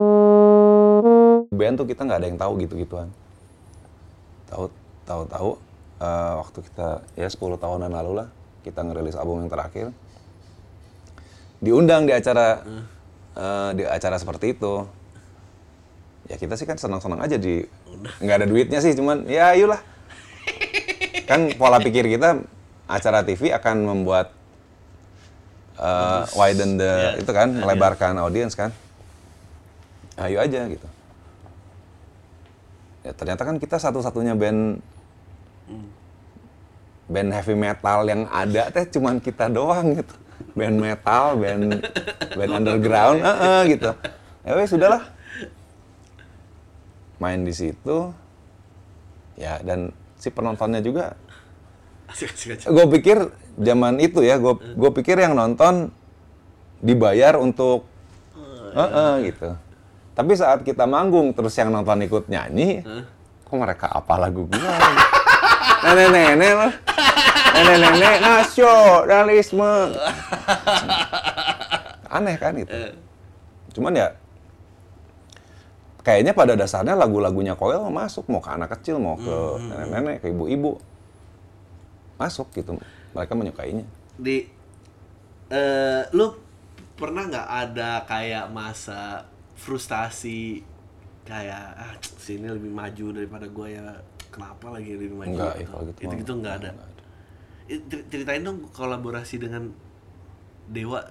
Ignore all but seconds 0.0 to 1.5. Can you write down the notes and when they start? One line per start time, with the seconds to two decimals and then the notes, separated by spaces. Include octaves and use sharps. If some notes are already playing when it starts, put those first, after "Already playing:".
Already playing: G#3
1.03 A#3